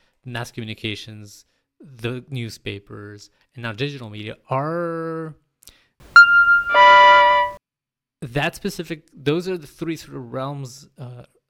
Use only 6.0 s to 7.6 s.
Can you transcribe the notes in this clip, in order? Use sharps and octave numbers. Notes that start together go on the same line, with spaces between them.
F6
D5 B5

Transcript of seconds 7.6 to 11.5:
that specific. Those are the three sort of realms uh,